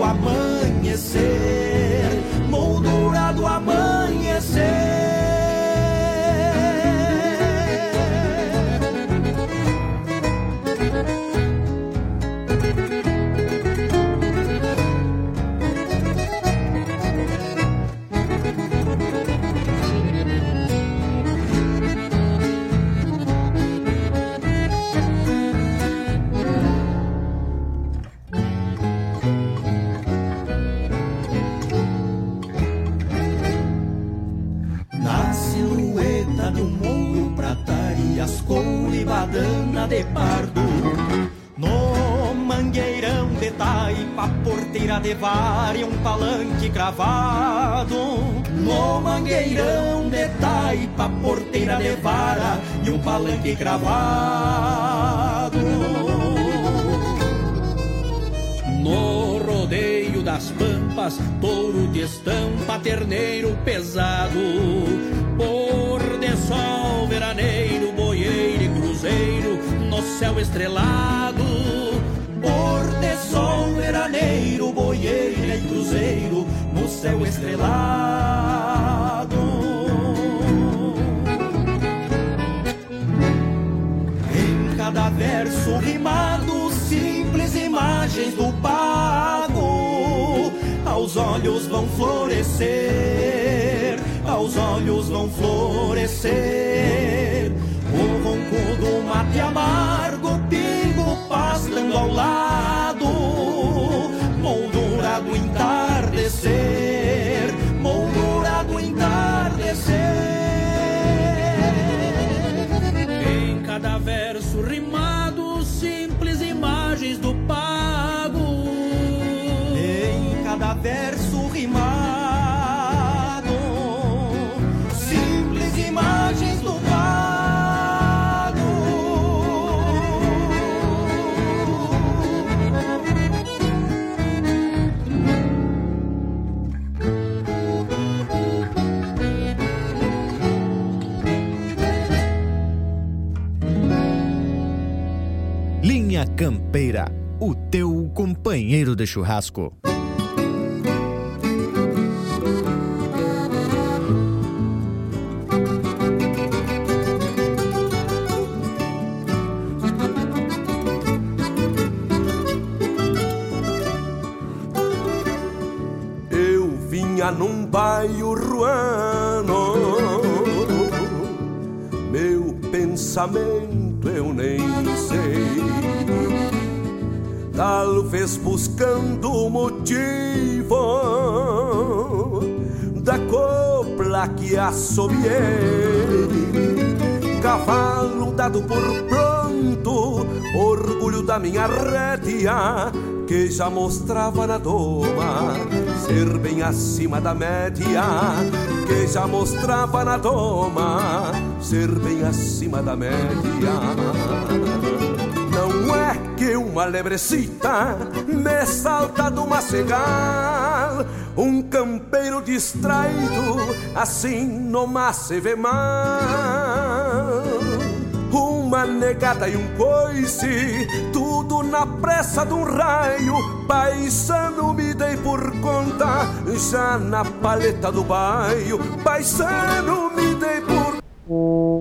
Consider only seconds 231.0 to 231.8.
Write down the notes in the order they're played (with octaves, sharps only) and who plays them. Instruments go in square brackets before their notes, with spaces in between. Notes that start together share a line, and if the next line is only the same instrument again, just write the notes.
[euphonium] E3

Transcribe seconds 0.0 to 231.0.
amanhecer, de pardo No mangueirão de taipa, porteira de vara e um palanque cravado. No mangueirão de taipa, porteira de vara e um palanque cravado pampas, touro de estampa, terneiro pesado Pôr de sol veraneiro, boieiro e cruzeiro no céu estrelado. Pôr de sol veraneiro, boieiro e cruzeiro no céu estrelado. Em cada verso rimado, simples imagens do pago, aos olhos vão florescer aos olhos vão florescer. O ronco do mate amargo, pingo pastando ao lado, moldura do entardecer, moldura do entardecer. Em cada verso rimado, simples imagens do verso rimado. Simples imagens do Linha Campeira, o teu companheiro de churrasco. Vinha num baio ruano, meu pensamento eu nem sei. Talvez buscando motivo da copla que assobiei. Cavalo dado por pronto, orgulho da minha rédea, que já mostrava na doma ser bem acima da média, que já mostrava na doma ser bem acima da média. Não é que uma lebrecita me salta do macegal Um campeiro distraído assim no se vê mal Negada e um coice, tudo na pressa de um raio. Paisano me dei por conta, já na paleta do baio. Paisano me dei por